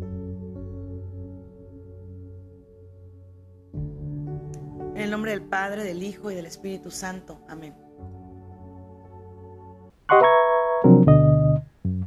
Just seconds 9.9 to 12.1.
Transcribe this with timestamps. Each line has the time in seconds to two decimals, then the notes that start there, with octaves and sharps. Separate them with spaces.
10.09 G4 D#5 F#5 C6 C#6 F#6
10.21 B4 E5 A#5 C#6 G#6
10.84 C3 F3 F#3 C4 D4 A#4
11.05 D2 B2 D3 D#5
11.85 F#2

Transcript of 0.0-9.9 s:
En el nombre del Padre, del Hijo y del Espíritu Santo. Amén.